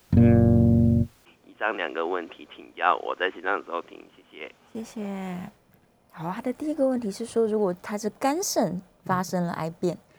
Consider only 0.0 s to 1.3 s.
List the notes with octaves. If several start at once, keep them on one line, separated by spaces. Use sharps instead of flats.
F#1 A#2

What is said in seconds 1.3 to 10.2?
以上两个问题请教，我在线上收听，谢谢。谢谢。好，他的第一个问题是说，如果他是肝肾发生了癌变，